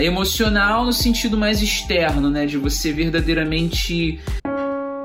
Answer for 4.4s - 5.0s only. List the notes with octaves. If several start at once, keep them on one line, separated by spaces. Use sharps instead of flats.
C#4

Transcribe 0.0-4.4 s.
Emocional no sentido mais externo, né, de você verdadeiramente